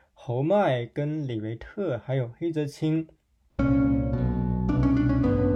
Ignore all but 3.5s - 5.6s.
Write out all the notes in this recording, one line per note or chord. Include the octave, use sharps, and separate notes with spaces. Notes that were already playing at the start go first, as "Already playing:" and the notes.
C2 A#2 C#4
B1 B2
C2 B2 D4
C#4
D4
C#4
A1 G2 D3 B3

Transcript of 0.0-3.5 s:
侯麦跟李维特，还有黑泽清，